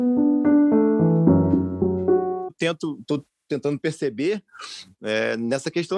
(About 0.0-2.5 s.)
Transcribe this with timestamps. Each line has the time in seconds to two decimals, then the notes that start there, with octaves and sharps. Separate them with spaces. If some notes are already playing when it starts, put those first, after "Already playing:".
Already playing: B3
0.17 D4
0.45 D4
0.72 A3
0.99 E3
1.27 F#2
1.53 F#2
1.81 F#3
2.08 F#4